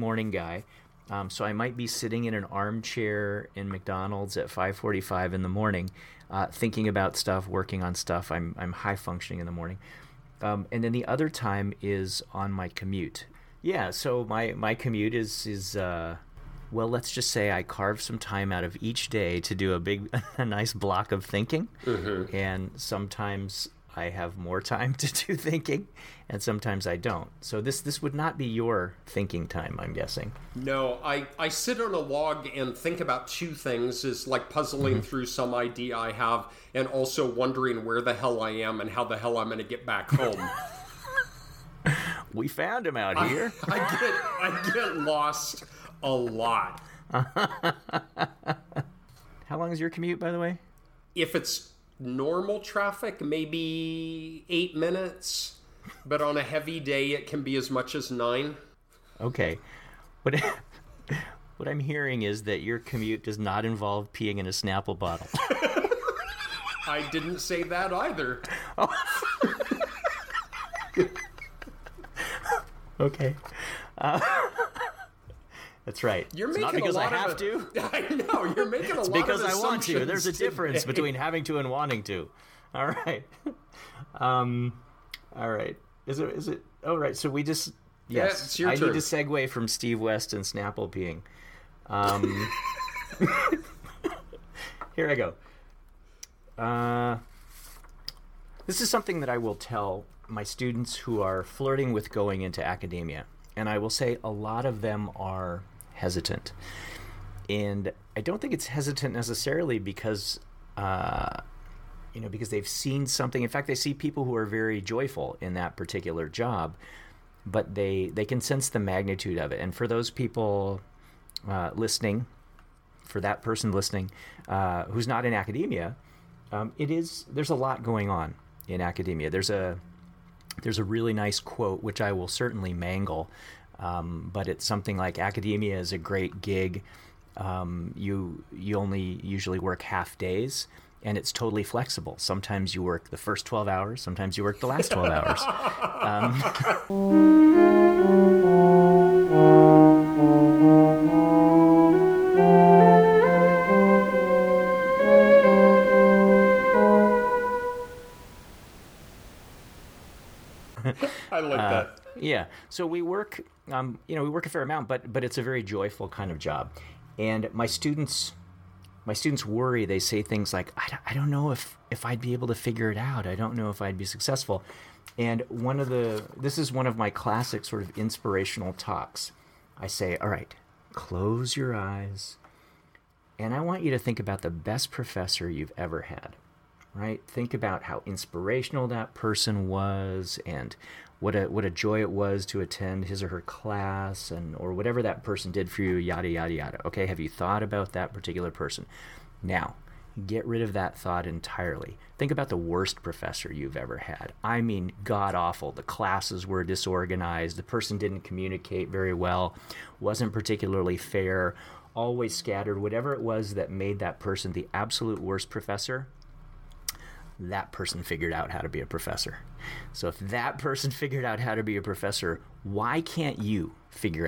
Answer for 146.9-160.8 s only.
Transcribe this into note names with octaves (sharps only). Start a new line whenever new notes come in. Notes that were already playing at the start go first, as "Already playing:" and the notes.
Already playing: G3
D#4
G#3 F4
G3 F#4
F3
D#3 F#4
D#4
D3
D#3
E3 D#4
E4
F#4
F3 G4
A4
F3 C5
G3
F#3 C5
G#3 C#5
G3 C5
G3 C5
C5
G#3 B4